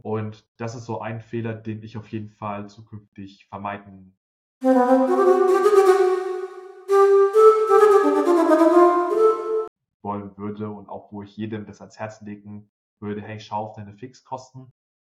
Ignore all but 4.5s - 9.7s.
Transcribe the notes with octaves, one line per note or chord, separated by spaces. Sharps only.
C4
B3
C4
F#4
G4
F#4
F#4
G4
G#4
G4
F#4
G4
A4
G4
G#4
G4
D4
D4
F4
E4
D#4
E4
F4
G#4
A4